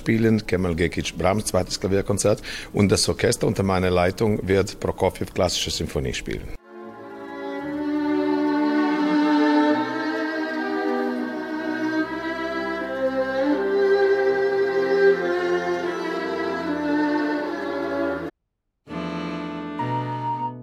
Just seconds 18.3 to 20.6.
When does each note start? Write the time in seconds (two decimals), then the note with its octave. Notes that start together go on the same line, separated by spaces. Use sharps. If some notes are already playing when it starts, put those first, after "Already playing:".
18.88 E2 F3 A3 D4 E4
19.79 B2 B3 A#5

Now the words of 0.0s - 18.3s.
spielen, Kemal Gekic Brahms zweites Klavierkonzert und das Orchester unter meiner Leitung wird Prokofjew klassische Symphonie spielen.